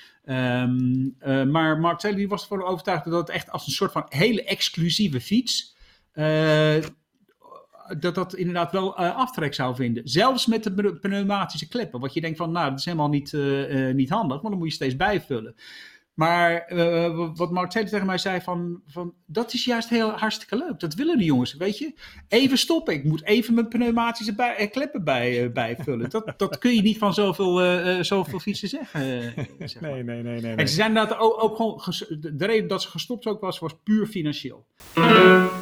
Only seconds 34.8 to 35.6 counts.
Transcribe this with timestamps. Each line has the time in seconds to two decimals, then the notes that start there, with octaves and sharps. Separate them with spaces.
34.97 E3
35.03 A#3
35.09 A3
35.15 F#3